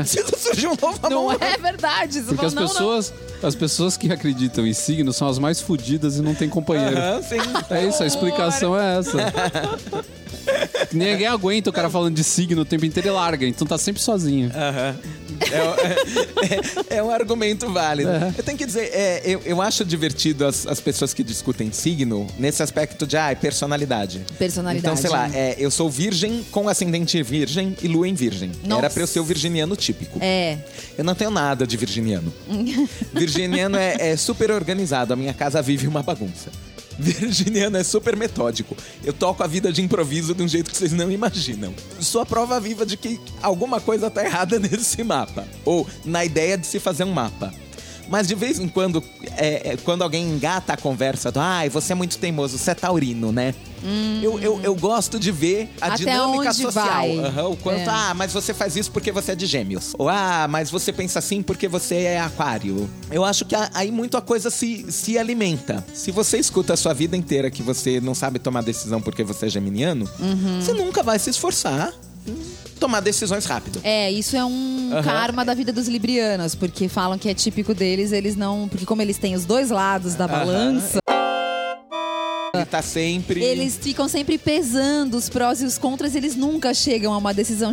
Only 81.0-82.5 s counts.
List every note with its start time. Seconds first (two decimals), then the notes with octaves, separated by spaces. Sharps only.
81.08 A#3 C#4 G4 C5 F5 C6
81.92 E4 D#5 D6